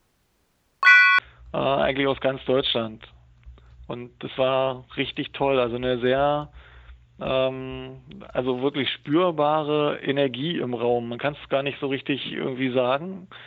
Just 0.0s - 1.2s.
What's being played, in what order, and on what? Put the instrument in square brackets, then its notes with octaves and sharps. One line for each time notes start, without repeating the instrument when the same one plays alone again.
[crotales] C#6 F#6 B6 D7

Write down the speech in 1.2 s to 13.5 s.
äh, eigentlich aus ganz Deutschland. Und das war richtig toll. Also eine sehr ähm, also wirklich spürbare Energie im Raum. Man kann es gar nicht so richtig irgendwie sagen